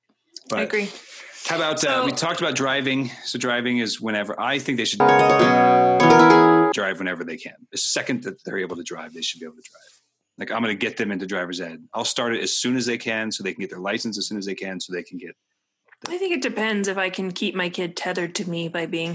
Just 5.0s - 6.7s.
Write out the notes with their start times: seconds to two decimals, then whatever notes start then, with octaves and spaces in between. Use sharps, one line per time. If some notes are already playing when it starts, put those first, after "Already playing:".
Already playing: C#3 G#3 B3 A#4
5.09 C#5
5.19 D#5
5.29 C#5
5.39 B2 F#3 C#4
6.00 E3 B3 C#5
6.10 A#4
6.19 E4
6.30 G#4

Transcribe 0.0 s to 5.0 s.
but i agree. how about uh, we talked about driving so driving is whenever i think they should